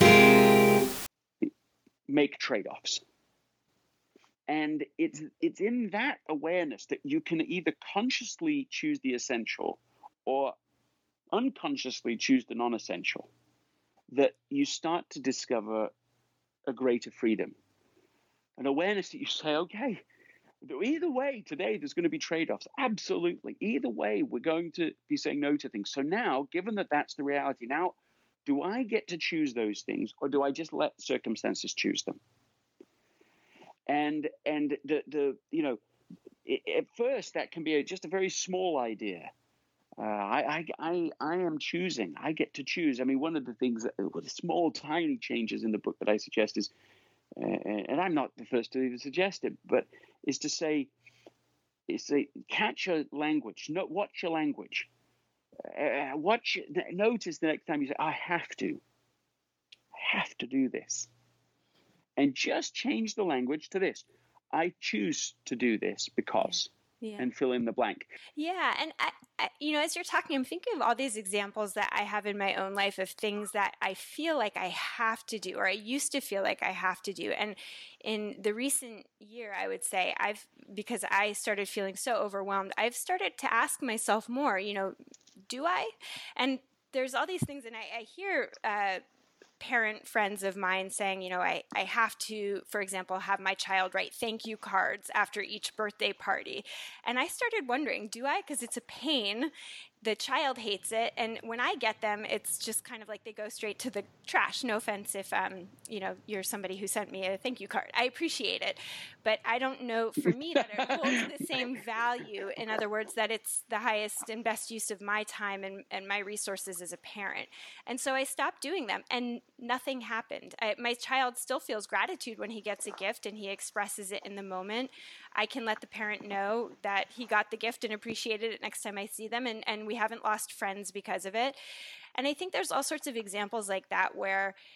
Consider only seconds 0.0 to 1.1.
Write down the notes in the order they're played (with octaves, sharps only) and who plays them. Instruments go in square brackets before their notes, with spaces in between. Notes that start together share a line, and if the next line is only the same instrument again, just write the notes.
[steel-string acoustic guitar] C3 G#3 C4 F4 G4 A#4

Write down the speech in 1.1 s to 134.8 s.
make trade-offs. And it's it's in that awareness that you can either consciously choose the essential or unconsciously choose the non-essential that you start to discover a greater freedom. An awareness that you say, okay, Either way, today there's going to be trade offs. Absolutely. Either way, we're going to be saying no to things. So now, given that that's the reality, now, do I get to choose those things or do I just let circumstances choose them? And and the the you know at first that can be a, just a very small idea. Uh, I, I, I, I am choosing. I get to choose. I mean, one of the things, that, the small, tiny changes in the book that I suggest is and I'm not the first to even suggest it, but is to say, is to catch your language, no, watch your language, uh, watch, notice the next time you say, I have to, I have to do this, and just change the language to this. I choose to do this because yeah. And fill in the blank. Yeah, and I, I, you know, as you're talking, I'm thinking of all these examples that I have in my own life of things that I feel like I have to do, or I used to feel like I have to do. And in the recent year, I would say I've because I started feeling so overwhelmed, I've started to ask myself more. You know, do I? And there's all these things, and I, I hear. Uh, parent friends of mine saying, you know, I, I have to, for example, have my child write thank you cards after each birthday party. And I started wondering, do I? Because it's a pain. The child hates it and when i get them it's just kind of like they go straight to the trash. No offense if um, you know you're somebody who sent me a thank you card. I appreciate it but i don't know for me that it holds the same value. In other words that it's the highest and best use of my time and, and my resources as a parent. And so i stopped doing them and nothing happened. I, my child still feels gratitude when he gets a gift and he expresses it in the moment. I can let the parent know that he got the gift and appreciated it next time i see them and, and we haven't lost friends because of it. And I think there's all sorts of examples like that where,